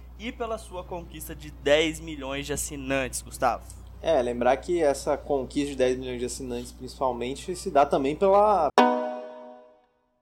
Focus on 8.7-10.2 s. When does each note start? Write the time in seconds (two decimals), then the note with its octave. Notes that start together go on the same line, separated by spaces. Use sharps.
8.78 B3 D#4